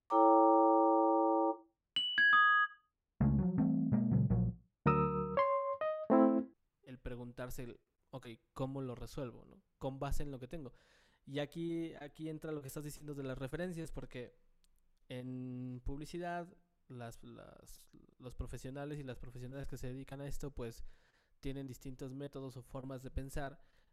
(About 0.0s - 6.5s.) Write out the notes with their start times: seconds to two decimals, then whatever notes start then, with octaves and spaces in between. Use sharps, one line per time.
0.10 E4 A4 C#5 G5 A#5 D6
1.96 F#7
2.18 G#6
2.33 D#6
3.21 C#2 C#3 G#3 A3
3.39 F3 F#3
3.58 E3 G3 A3 C4
3.92 B2 G#3 A#3
4.11 A#2 C#3 F#3 G#3
4.30 A#1 A#2 F3 F#3
4.86 D2 F#3 A#4 D#6 E6
5.37 C#5 C6
5.81 D#5
6.10 A3 C4 E4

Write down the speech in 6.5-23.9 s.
el preguntarse, ok, ¿cómo lo resuelvo? ¿no? Con base en lo que tengo. Y aquí, aquí entra lo que estás diciendo de las referencias, porque en publicidad las, las, los profesionales y las profesionales que se dedican a esto, pues tienen distintos métodos o formas de pensar,